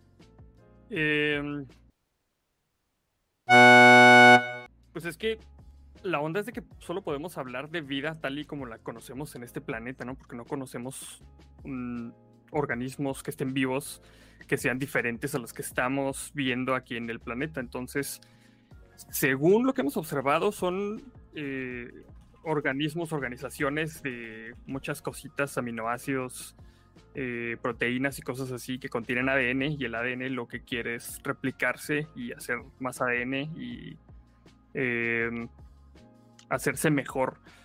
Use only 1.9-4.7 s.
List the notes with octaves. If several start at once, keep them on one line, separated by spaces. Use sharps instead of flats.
B2 F#5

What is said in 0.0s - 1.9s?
Em,